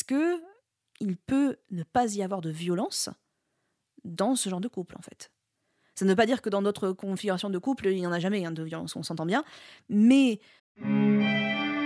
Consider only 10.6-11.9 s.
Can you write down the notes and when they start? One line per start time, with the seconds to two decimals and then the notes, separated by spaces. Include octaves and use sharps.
10.78 C#3 G#3
11.22 E5 G5
11.53 D4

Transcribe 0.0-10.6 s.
que il peut ne pas y avoir de violence dans ce genre de couple en fait? Ça ne veut pas dire que dans d'autres configurations de couple, il n'y en a jamais hein, de violence, on s'entend bien, mais